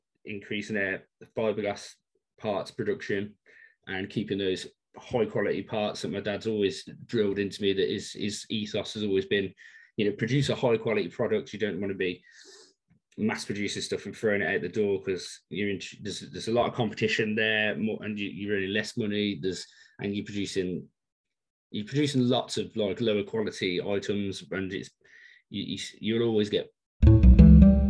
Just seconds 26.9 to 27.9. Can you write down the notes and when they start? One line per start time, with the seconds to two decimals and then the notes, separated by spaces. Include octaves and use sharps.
27.02 D2 A2
27.23 B1
27.39 C#2 E3
27.62 G3